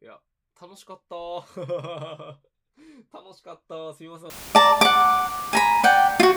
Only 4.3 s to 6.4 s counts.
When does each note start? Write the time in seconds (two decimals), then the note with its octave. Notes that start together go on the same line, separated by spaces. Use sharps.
4.55 D5 A5 A#5
4.81 F#5 D6
5.53 G#5 A#5 B5
5.83 D5 F#5 G5
6.20 F4 F#4